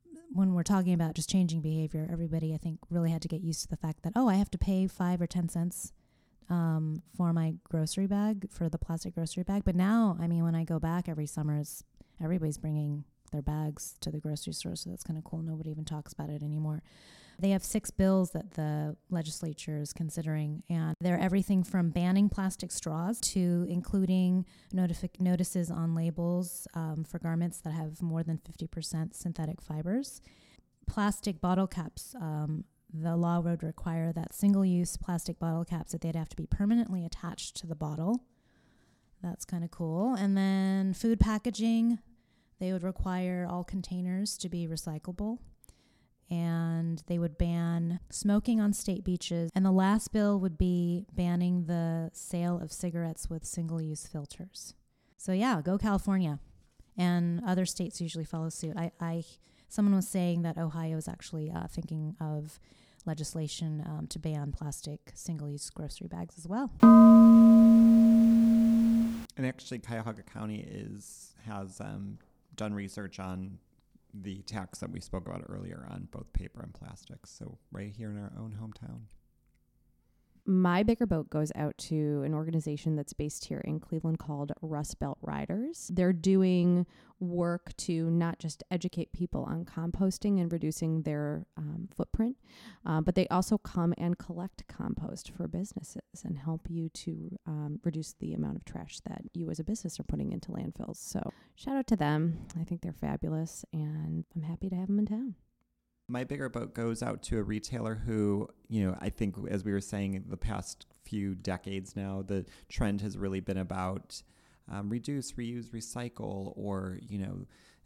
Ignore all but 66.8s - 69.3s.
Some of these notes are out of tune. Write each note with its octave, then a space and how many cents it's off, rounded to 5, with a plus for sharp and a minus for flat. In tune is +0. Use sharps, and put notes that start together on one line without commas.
A#3 -35